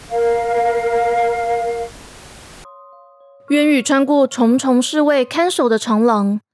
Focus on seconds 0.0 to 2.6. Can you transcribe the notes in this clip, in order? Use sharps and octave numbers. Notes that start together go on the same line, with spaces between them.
A#4 F5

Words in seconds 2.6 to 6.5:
渊羽穿过重重侍卫看守的长廊，